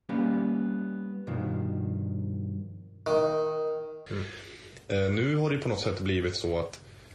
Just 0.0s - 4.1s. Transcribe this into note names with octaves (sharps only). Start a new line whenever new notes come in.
G3 A#3 B3 C#4 G4
G2 B2 D#3 F3
D#3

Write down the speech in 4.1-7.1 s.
Mm. Eh, nu har det på något sätt blivit så att